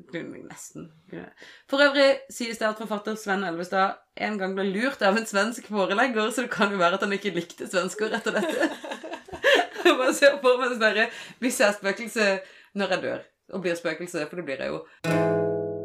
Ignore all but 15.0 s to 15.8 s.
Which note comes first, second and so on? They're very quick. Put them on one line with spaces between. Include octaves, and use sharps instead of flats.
E3 G#3 G#2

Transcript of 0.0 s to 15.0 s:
Kunne Nesten. For øvrig sies det at forfatter Sven Elvestad en gang ble lurt av en svensk forelegger, så det kan jo være at han ikke likte svensker etter dette. Jeg bare ser for meg sånn Hvis jeg er spøkelse når jeg dør, og blir spøkelse, for det blir jeg jo,